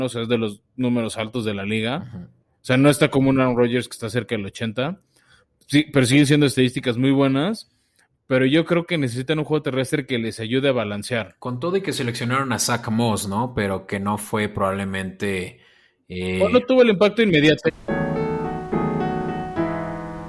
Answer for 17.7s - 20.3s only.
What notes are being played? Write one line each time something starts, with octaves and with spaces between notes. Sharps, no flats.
E2 D#3 F#3 A3 C#5
A4
F#4
E2 D#3 F#3 A3 G#4
F#4
F#4
G#2 E3 G#3 E4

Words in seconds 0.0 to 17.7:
O sea, es de los números altos de la liga. O sea, no está como un Aaron Rodgers que está cerca del 80. Sí, pero siguen siendo estadísticas muy buenas. Pero yo creo que necesitan un juego terrestre que les ayude a balancear. Con todo y que seleccionaron a Zach Moss, ¿no? Pero que no fue probablemente. Eh... no tuvo el impacto inmediato.